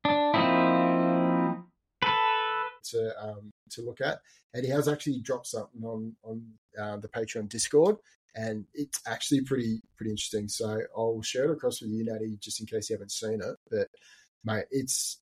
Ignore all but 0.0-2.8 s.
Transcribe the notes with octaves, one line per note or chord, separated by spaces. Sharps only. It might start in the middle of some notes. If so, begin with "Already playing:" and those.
D4
F3 A#3 C4 D#4 E4
A4 B4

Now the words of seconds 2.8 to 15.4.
to um, to look at, and he has actually dropped something on on uh, the Patreon Discord, and it's actually pretty pretty interesting. So I'll share it across with you, Natty, just in case you haven't seen it. But mate, it's